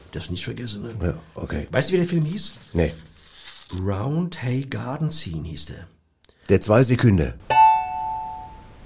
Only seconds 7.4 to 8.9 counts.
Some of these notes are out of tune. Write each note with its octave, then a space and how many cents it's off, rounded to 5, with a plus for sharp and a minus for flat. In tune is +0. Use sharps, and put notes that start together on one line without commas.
F#5 +0 A5 +0